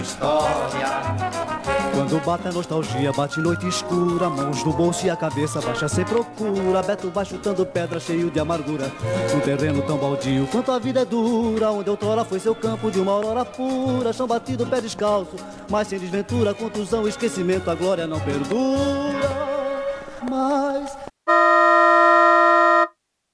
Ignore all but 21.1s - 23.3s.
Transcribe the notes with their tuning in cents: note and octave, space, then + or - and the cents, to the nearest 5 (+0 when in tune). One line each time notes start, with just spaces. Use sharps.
F4 -45 D#5 -10